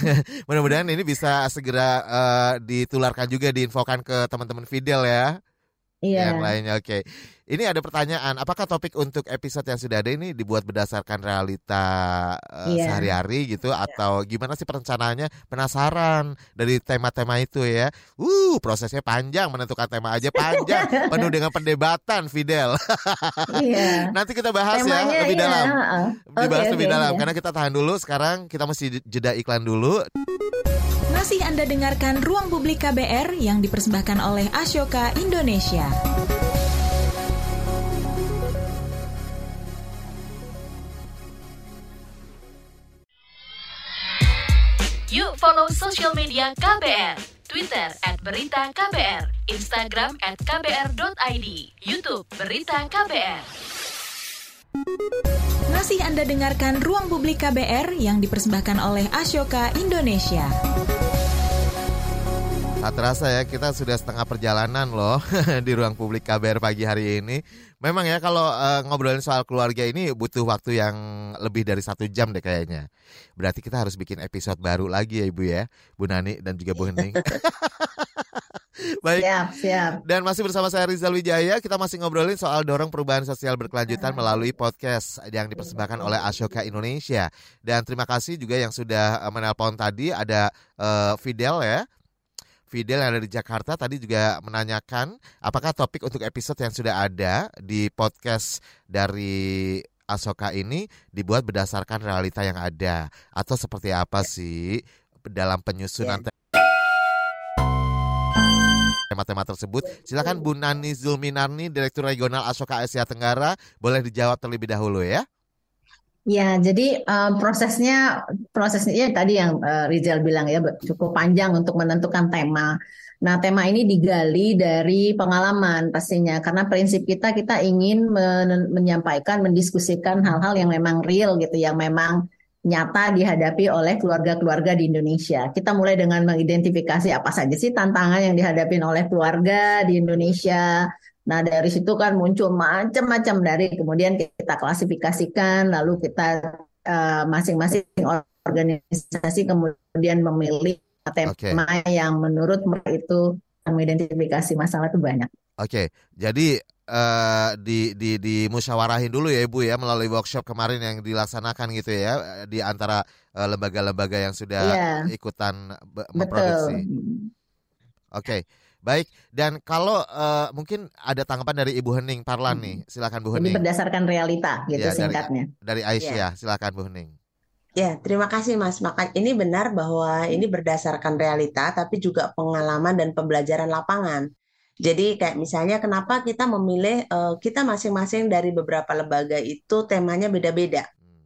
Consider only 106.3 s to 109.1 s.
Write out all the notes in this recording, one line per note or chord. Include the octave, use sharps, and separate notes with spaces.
E5 F#5 F6 D#7
C2 C6
A1 A3 G6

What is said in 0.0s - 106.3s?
mudah-mudahan ini bisa segera eh, ditularkan juga diinfokan ke teman-teman Fidel ya. Iya. Yang lainnya oke. Ini ada pertanyaan, apakah topik untuk episode yang sudah ada ini dibuat berdasarkan realita eh, Iya. sehari-hari gitu atau gimana sih perencanaannya? Penasaran dari tema-tema itu ya. Uh, prosesnya panjang menentukan tema aja panjang, penuh dengan perdebatan Fidel. Iya. Nanti kita bahas Temanya ya lebih iya, dalam. heeh. Dibahas Oke, lebih oke, dalam iya. karena kita tahan dulu sekarang kita mesti jeda iklan dulu. Masih Anda dengarkan Ruang Publik KBR yang dipersembahkan oleh Ashoka Indonesia. Yuk follow social media KBR. Twitter at Berita KBR, Instagram at KBR.id, Youtube Berita KBR. Masih Anda dengarkan Ruang Publik KBR yang dipersembahkan oleh Ashoka Indonesia. Tak terasa ya kita sudah setengah perjalanan loh di ruang publik KBR pagi hari ini. Memang ya kalau uh, ngobrolin soal keluarga ini butuh waktu yang lebih dari satu jam deh kayaknya. Berarti kita harus bikin episode baru lagi ya Ibu ya, Bu Nani dan juga Bu Hening. Baik. Siap, siap. Dan masih bersama saya Rizal Wijaya, kita masih ngobrolin soal dorong perubahan sosial berkelanjutan melalui podcast yang dipersembahkan oleh Ashoka Indonesia. Dan terima kasih juga yang sudah eh, menelpon tadi ada uh, Fidel ya Fidel yang ada di Jakarta tadi juga menanyakan apakah topik untuk episode yang sudah ada di podcast dari Asoka ini dibuat berdasarkan realita yang ada atau seperti apa sih dalam penyusunan ya.